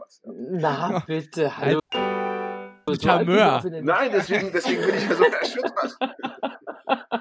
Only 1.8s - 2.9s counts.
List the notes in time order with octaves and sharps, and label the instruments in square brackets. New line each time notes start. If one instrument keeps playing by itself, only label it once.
[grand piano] G3 B3 F7 [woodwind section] F#4 A4 G5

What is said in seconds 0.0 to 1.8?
was? Na, bitte, hallo.